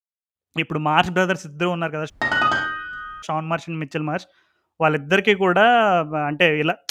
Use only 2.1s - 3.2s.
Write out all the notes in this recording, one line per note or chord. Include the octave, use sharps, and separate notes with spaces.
A#6
F#6
D#6
G6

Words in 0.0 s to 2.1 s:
ఇప్పుడు మార్చ్ బ్రదర్స్ ఇద్దరు ఉన్నారు కదా!